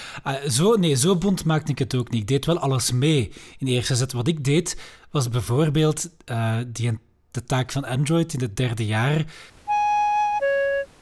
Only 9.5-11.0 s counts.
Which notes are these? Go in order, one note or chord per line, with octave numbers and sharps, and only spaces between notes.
G#5
C#5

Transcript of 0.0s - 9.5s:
Ah, zo, nee, zo bond maakte ik het ook niet. Ik deed wel alles mee in de eerste zet. Wat ik deed, was bijvoorbeeld eh, die, de taak van Android in het derde jaar.